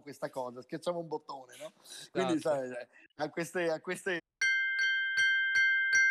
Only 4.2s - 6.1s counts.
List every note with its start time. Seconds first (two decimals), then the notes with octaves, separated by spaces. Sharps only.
4.41 G6 C7 G7
4.79 G6 C7 G7
5.17 G6 C7 G7
5.55 G6 C7 G7
5.93 G6 C7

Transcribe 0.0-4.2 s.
questa cosa, schiacciamo un bottone, no? Quindi, esatto. sai, a queste, a queste,